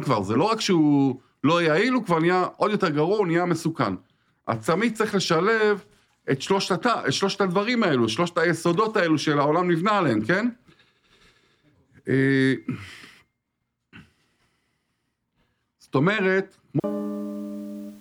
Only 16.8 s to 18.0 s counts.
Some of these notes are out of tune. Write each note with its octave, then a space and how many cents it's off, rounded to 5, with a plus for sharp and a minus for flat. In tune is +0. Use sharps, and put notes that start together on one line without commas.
G#3 +0 D4 +45 D5 +10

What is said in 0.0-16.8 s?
כבר. זה לא רק שהוא לא יעיל, הוא כבר נהיה עוד יותר גרוע, הוא נהיה מסוכן. הצמיד צריך לשלב את שלושת, את שלושת הדברים האלו, שלושת היסודות האלו של העולם נבנה עליהם, כן? זאת אומרת,